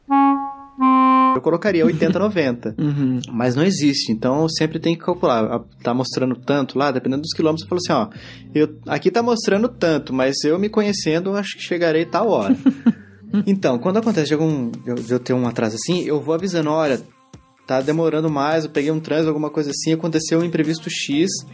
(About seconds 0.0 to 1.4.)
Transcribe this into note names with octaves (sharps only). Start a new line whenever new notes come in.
C#4
C4